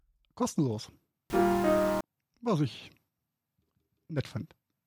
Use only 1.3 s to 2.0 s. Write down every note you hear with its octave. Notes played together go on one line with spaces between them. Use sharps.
A#2 G3 F4
D#4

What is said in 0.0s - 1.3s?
kostenlos,